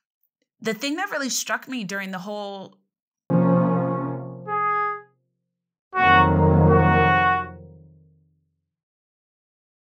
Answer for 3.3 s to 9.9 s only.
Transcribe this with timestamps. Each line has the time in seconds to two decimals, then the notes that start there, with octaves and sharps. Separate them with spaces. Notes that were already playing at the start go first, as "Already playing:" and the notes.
Already playing: C3 F3 A#3 C#4
4.48 G#4
5.95 F2 C3 D#3 F#3 A#3 F#4
6.70 F#4